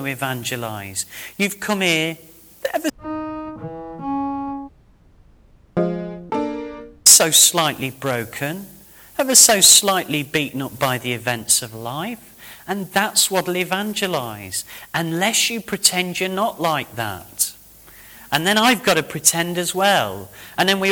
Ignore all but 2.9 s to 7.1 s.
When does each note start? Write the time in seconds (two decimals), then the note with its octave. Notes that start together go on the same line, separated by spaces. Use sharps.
3.01 D#4
3.59 E3
4.01 C#4
5.77 F3 G#3
6.32 A#3 D4 A4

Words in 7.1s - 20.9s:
so slightly broken, ever so slightly beaten up by the events of life. And that's what'll evangelize, unless you pretend you're not like that. And then I've got to pretend as well. And then we